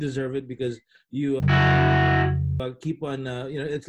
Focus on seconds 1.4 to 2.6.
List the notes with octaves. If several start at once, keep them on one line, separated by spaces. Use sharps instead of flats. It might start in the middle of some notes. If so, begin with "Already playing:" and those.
Already playing: F2 C#3 F#3
E4 F#4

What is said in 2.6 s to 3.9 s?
uh, keep on, uh, you know, it's